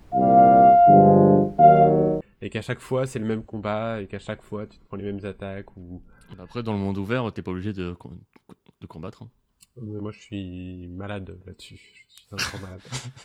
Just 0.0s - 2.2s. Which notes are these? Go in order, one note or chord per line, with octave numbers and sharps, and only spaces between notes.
C2 A#2 G3 F5
G1 G2 D3 F3 G#3
D#2 D#3 F#3 F5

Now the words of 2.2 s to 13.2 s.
et qu'à chaque fois c'est le même combat, et qu'à chaque fois tu te prends les mêmes attaques, ou... Après, dans le monde ouvert, t'es pas obligé de, de combattre. hein. Mais moi je suis malade là-dessus, je suis un grand malade.